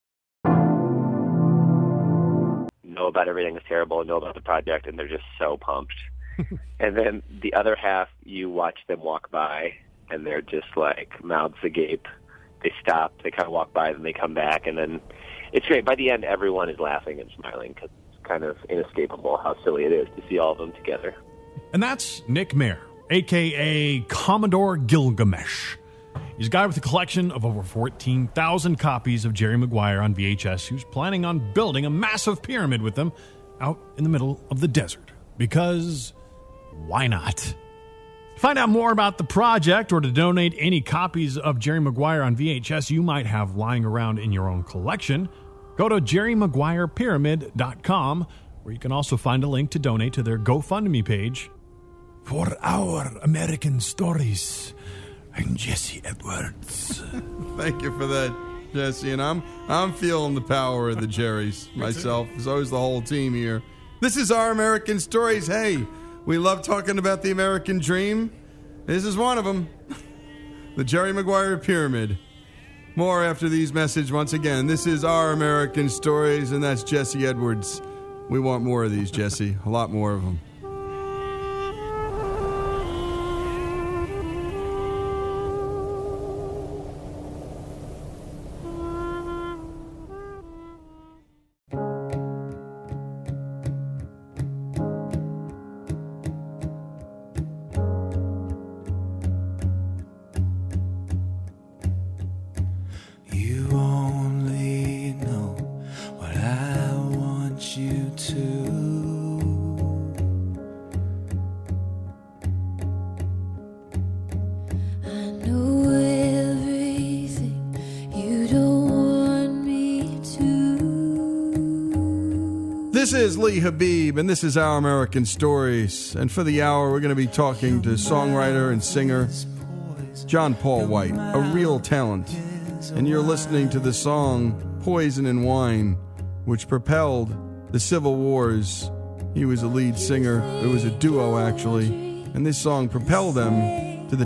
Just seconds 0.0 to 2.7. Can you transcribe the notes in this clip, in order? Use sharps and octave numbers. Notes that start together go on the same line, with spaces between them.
A2 C3 E3 B3 D4 F4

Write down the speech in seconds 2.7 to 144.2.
know about everything is terrible, know about the project, and they're just so pumped. and then the other half, you watch them walk by, and they're just like mouths agape. They stop, they kind of walk by, then they come back, and then it's great. By the end, everyone is laughing and smiling because it's kind of inescapable how silly it is to see all of them together. And that's Nick Mayer, aka Commodore Gilgamesh. He's a guy with a collection of over 14,000 copies of Jerry Maguire on VHS who's planning on building a massive pyramid with them out in the middle of the desert. Because why not? To find out more about the project or to donate any copies of Jerry Maguire on VHS you might have lying around in your own collection, go to jerrymaguirepyramid.com where you can also find a link to donate to their GoFundMe page for our American stories. I'm Jesse Edwards. Thank you for that, Jesse. And I'm I'm feeling the power of the Jerrys myself. As always, the whole team here. This is our American stories. Hey, we love talking about the American dream. This is one of them. the Jerry Maguire Pyramid. More after these messages once again. This is our American stories, and that's Jesse Edwards. We want more of these, Jesse. A lot more of them. Lee Habeeb, and this is Our American Stories. And for the hour, we're going to be talking to songwriter and singer John Paul White, a real talent. And you're listening to the song Poison and Wine, which propelled the Civil Wars. He was a lead singer, it was a duo actually, and this song propelled them to the